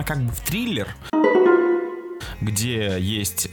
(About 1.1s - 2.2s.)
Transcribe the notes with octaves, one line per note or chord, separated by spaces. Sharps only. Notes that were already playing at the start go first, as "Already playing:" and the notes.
D#4
B4
F#4
F4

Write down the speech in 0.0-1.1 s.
как бы в триллер,